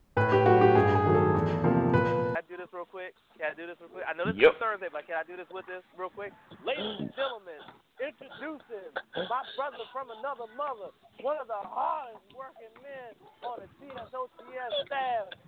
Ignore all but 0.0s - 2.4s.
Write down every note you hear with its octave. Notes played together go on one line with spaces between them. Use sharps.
A2 B4
G4
F#3 A3 F#4
G4
G2 G#4
G#4
D#3 F#3 A3
A4
E2
C3 F3 A#3
A#2 B4